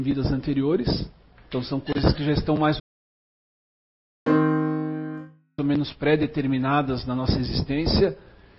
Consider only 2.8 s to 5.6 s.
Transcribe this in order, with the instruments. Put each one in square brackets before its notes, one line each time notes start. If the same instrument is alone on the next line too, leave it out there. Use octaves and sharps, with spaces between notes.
[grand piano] D#3 C4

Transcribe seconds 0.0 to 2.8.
vidas anteriores. Então são coisas que já estão mais